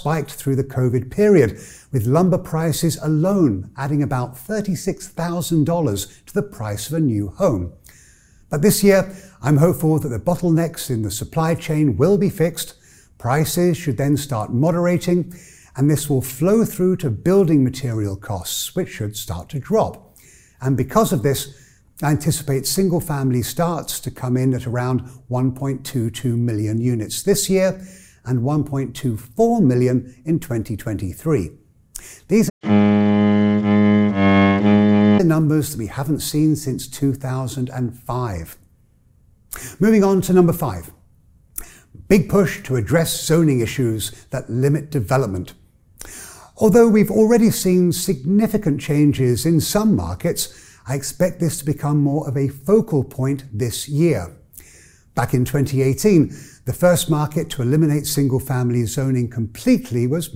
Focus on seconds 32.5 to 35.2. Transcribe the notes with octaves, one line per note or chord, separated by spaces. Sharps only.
G#2
G#2
G2
G#2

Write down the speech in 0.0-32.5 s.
spiked through the COVID period, with lumber prices alone adding about $36,000 to the price of a new home. But this year, I'm hopeful that the bottlenecks in the supply chain will be fixed, prices should then start moderating, and this will flow through to building material costs, which should start to drop. And because of this, I anticipate single family starts to come in at around 1.22 million units this year and 1.24 million in 2023. These